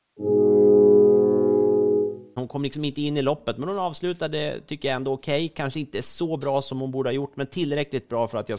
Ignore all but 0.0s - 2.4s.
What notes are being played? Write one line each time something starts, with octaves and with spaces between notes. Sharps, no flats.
G#2 B2 G#4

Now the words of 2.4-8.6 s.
hon kom liksom inte in i loppet. Men hon avslutade, tycker jag ändå okej, okay. kanske inte så bra som hon borde ha gjort, men tillräckligt bra för att jag